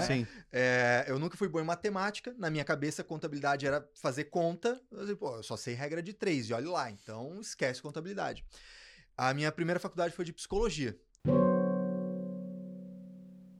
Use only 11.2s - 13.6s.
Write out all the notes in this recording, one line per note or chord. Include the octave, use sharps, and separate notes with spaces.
D3 F#3 B3 C5 C#5